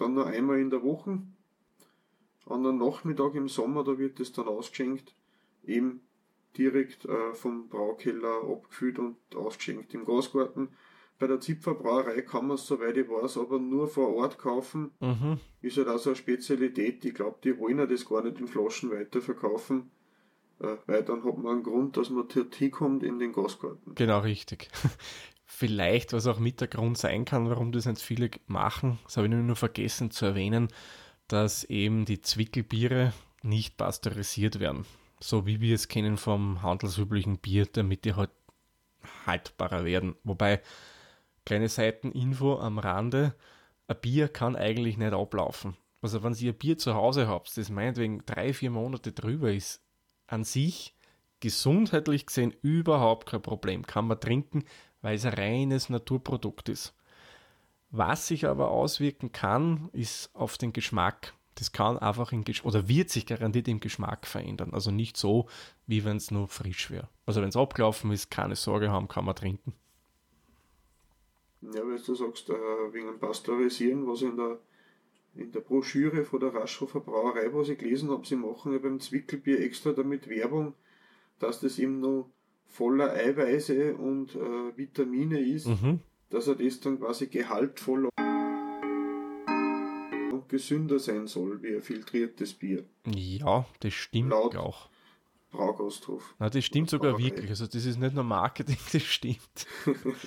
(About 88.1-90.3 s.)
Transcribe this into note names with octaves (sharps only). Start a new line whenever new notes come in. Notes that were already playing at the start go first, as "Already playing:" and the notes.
A#3 D4 G#4 G#5
D4 G#4
A#3 D4 G4 A#5
D4 F4 G#4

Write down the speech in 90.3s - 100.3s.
und gesünder sein soll, wie ein filtriertes Bier. Ja, das stimmt Laut auch. Braugasthof. Na, das stimmt sogar Brauerei. wirklich. Also das ist nicht nur Marketing, das stimmt.